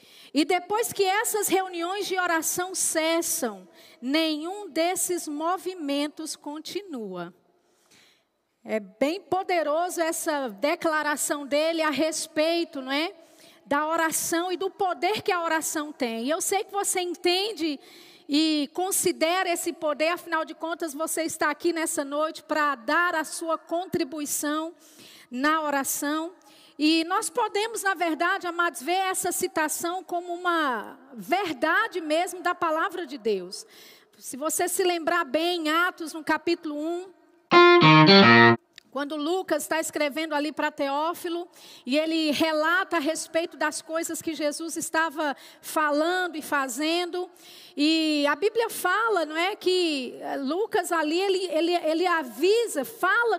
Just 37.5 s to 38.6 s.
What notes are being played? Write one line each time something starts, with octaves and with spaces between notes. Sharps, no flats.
F4
D#3
G3
A#2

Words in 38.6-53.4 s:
quando Lucas está escrevendo ali para Teófilo, e ele relata a respeito das coisas que Jesus estava falando e fazendo, e a Bíblia fala, não é, que eh, Lucas ali, ele, ele, ele avisa, fala